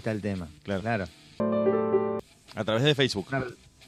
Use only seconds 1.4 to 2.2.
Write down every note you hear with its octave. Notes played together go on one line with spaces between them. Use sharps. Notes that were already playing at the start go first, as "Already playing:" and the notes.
Already playing: A2 F#3 A3 C5 D5
D5
G4
A4
G4